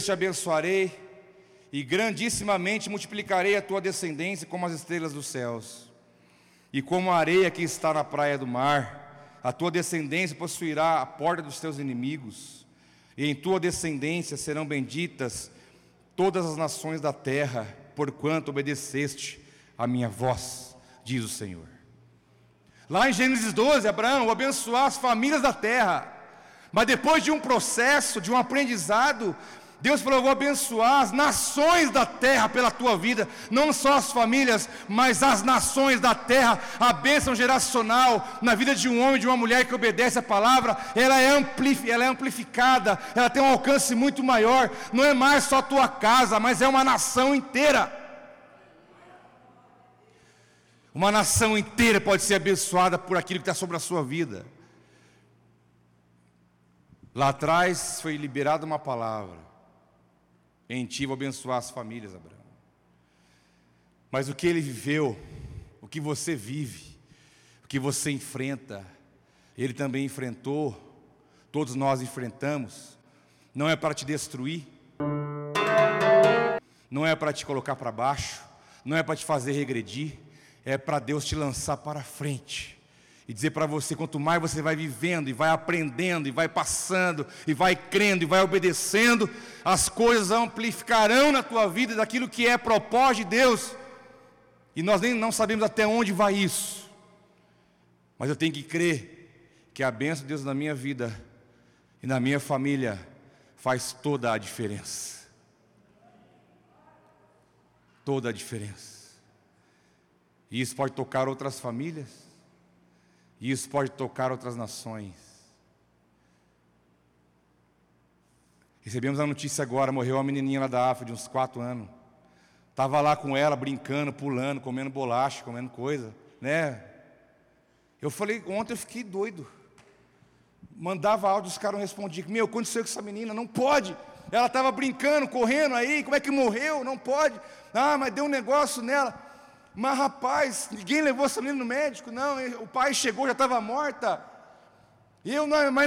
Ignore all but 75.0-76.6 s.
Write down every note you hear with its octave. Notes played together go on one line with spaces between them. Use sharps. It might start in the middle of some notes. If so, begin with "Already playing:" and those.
Already playing: D3
F#3 G#3
A3
F#3 G#3
G3 A3
G#3 A#3